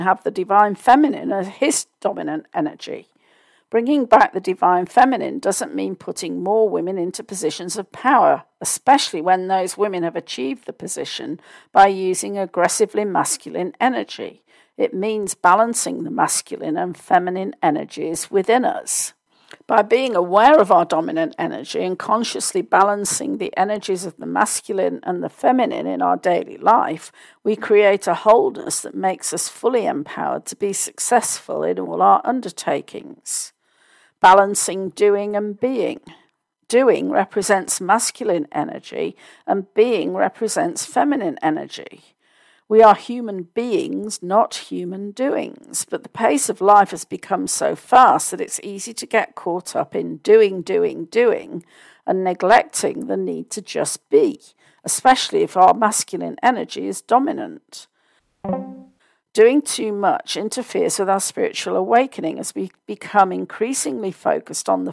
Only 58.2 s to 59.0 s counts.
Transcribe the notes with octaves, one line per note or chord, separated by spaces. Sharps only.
F#3 G3 C4